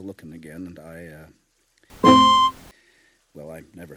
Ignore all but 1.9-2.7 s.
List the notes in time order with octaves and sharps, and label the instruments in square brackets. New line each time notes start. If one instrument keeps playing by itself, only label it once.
[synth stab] F2 A2 C4 [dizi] C6